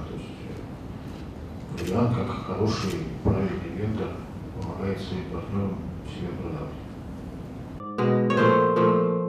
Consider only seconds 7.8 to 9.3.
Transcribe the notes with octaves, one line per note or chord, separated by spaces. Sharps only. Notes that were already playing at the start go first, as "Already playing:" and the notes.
Already playing: G#2 D5
B2 G#3
C#5
A#2 F3 A3 C5
A#2 F3 A3